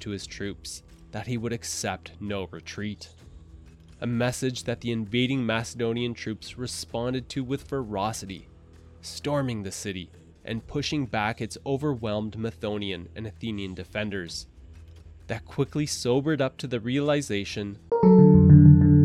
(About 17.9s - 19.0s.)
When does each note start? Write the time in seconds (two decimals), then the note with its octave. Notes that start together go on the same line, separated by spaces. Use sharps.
17.92 A#4
18.03 F#3 A4
18.19 D3
18.34 F2
18.50 D3
18.66 D3
18.81 D3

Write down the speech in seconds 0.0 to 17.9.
to his troops that he would accept no retreat. A message that the invading Macedonian troops responded to with ferocity, storming the city and pushing back its overwhelmed Methonian and Athenian defenders. That quickly sobered up to the realization